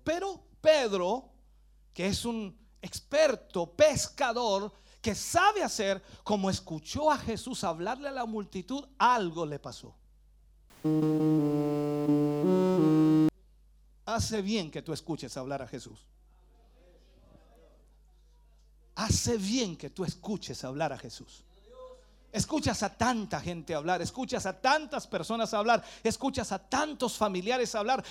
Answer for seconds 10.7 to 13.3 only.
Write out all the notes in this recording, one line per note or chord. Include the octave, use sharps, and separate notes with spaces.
D#3
D#3
D#3
D3
D3
F#3
D#3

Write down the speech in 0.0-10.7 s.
Pero Pedro, que es un experto pescador, que sabe hacer, como escuchó a Jesús hablarle a la multitud, algo le pasó.